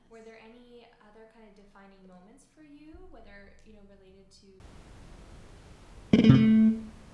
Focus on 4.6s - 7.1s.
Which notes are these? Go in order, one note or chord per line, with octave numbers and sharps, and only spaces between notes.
G#3
A#3
A3
C3
A3